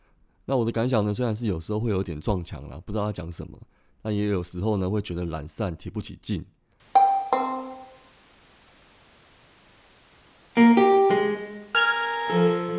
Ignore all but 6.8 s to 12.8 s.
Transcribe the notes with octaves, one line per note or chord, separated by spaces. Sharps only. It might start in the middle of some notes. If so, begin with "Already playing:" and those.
G5
C4
A#3
G4
G#3
A#4 G#5 F6 G#6
F3 A4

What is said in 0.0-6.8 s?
那我的感想呢，虽然是有时候会有点撞墙了，不知道要讲什么，但也有时候呢，会觉得懒散提不起劲。